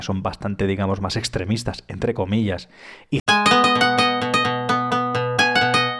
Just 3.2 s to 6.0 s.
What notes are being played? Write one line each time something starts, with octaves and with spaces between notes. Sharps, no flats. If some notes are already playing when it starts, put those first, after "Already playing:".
G#3 G#5
D#5
B3
D#5
B2
F#5
B2 D#5
B2
D#5
B2
B3
B3
B2
B2 G#5
F#5
B2
D#5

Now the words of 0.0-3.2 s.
son bastante, digamos, más extremistas, entre comillas, y